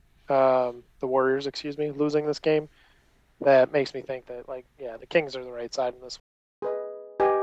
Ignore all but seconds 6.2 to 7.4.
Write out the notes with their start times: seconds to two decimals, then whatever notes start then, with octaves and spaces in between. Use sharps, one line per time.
6.62 G#4 B4 D#5
7.20 G4 B4 D#5 G#5